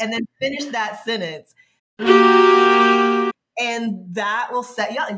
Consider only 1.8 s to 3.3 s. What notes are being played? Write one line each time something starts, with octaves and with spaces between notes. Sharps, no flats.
A#3 F#4 G4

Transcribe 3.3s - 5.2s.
And that will set you up.